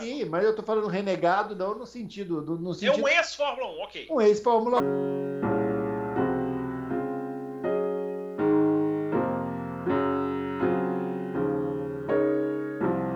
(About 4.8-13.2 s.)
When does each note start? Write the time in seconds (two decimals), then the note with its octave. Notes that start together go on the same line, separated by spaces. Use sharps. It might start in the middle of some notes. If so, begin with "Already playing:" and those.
Already playing: C#3 F#3 C#4
5.42 C2 A#2 G#3 C#4
6.16 C#2 C3 F3 C4 F#4
6.90 C#3 G#3 C4 F4 C5
7.64 F#3 C#4 G#4 D#5
8.38 G#2 D#3 G#3
9.12 F2 C3 F3 A#3
9.86 F#2 C#3 F#3
10.60 C#3 F#3 C4 F4 G#4
11.34 D#2 C#3 F3
12.08 C#3 G#3 D#4 A#4 C#5
12.81 C2 C3 F3